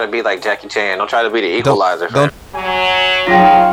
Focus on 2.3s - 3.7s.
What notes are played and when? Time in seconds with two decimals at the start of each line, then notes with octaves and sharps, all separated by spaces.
2.55 F#3 G#5
3.27 C#3 F#3 D#4 F4 F5 G5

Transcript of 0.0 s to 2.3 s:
to be like Jackie Chan. Don't try to be the Don't, equalizer. don't